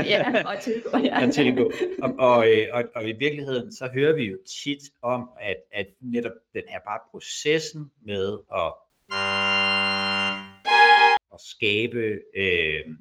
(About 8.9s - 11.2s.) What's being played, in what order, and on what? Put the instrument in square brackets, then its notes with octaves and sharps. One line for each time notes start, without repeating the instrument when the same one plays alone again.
[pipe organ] G2 C6 F6
[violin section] G4 A#4 G#5 [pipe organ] C6